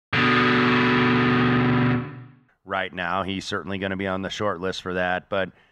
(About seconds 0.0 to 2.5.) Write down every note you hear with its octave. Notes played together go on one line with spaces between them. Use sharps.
B2 D3